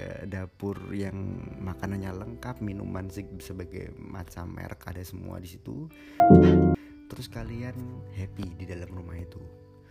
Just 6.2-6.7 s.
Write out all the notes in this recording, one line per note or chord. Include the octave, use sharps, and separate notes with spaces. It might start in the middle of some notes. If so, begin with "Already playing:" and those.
Already playing: F5
F2 D#3 F#3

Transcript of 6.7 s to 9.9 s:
Terus kalian happy di dalam rumah itu